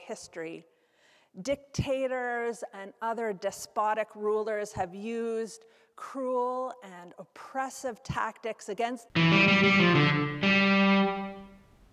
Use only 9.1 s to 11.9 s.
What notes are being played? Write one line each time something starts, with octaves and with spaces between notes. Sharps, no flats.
E3
G3
G3
G3
F3
D3
G3